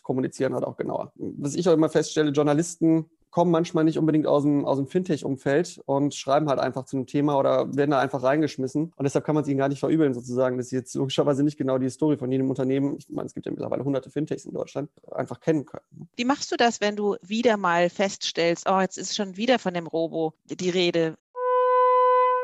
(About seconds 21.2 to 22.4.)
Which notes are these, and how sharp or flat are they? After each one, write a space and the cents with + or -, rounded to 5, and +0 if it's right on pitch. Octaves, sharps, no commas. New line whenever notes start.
B4 +30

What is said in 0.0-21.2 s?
kommunizieren halt auch genauer. Was ich auch immer feststelle, Journalisten kommen manchmal nicht unbedingt aus dem, aus dem Fintech-Umfeld und schreiben halt einfach zu einem Thema oder werden da einfach reingeschmissen. Und deshalb kann man es ihnen gar nicht verübeln, sozusagen, dass sie jetzt logischerweise nicht genau die Story von jedem Unternehmen, ich meine, es gibt ja mittlerweile hunderte Fintechs in Deutschland, einfach kennen können. Ne? Wie machst du das, wenn du wieder mal feststellst, oh, jetzt ist schon wieder von dem Robo die Rede?